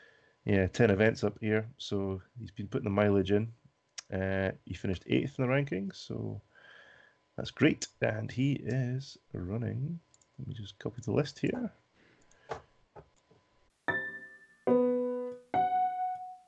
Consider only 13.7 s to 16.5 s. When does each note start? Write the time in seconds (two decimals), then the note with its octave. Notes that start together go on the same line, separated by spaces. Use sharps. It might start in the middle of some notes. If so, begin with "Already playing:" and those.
13.88 A6
14.67 B3
15.54 F#5